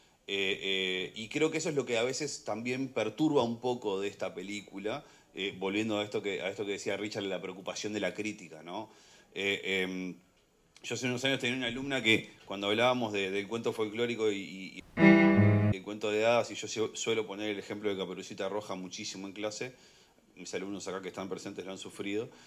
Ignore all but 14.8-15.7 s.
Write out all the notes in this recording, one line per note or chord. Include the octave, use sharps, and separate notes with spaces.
E3 G3
G#2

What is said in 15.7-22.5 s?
el cuento de hadas, y yo su- suelo poner el ejemplo de Caperucita Roja muchísimo en clase, mis alumnos acá que están presentes lo han sufrido,